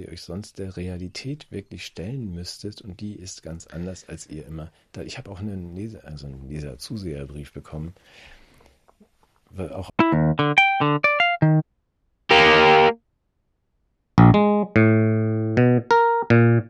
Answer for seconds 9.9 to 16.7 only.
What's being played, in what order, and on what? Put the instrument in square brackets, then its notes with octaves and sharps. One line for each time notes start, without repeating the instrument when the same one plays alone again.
[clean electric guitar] E4
D#2
D3
G5
D3
D5
F5
D#3
[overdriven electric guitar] A#3 G4
[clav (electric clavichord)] A#1
G#3
A2
B2
A#4
A#2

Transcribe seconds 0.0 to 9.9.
ihr euch sonst der Realität wirklich stellen müsstet und die ist ganz anders als ihr immer. Ich habe auch einen Leser, also einen Leser-Zuseherbrief bekommen, auch